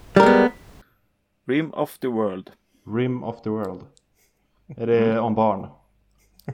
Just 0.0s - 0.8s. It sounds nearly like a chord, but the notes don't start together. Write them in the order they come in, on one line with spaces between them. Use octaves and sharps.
G3 A#4 G#3 B3